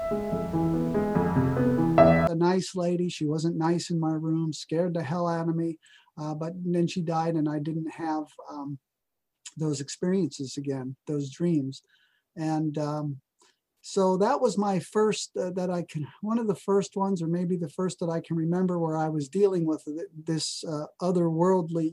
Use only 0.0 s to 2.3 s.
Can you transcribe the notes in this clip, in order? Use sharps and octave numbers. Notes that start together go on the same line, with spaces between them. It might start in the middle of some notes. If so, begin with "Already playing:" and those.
Already playing: E5
G#3
F2
E3
B3
G#3
F2
C3
B3
E3
E2 E5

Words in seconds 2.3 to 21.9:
a nice lady. She wasn't nice in my room scared the hell out of me. Uh, but then she died and i didn't have um, those experiences again those dreams. And um, so that was my first uh, that i can one of the first ones or maybe the first that i can remember where i was dealing with this uh, otherworldly